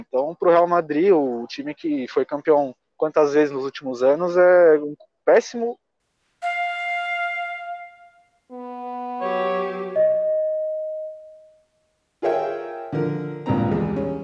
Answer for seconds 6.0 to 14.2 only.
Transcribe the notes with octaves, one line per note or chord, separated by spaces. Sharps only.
F5
B3
F#3 G4 C#5
D#5
F4 G#4 A#4 C#5 E5 G5
D3 F3 A#4
C#2 G2 A#2 C4 A#5
E2 G3 G#3
C#4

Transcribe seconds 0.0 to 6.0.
Então, para o Real Madrid, o time que foi campeão quantas vezes nos últimos anos, é um péssimo,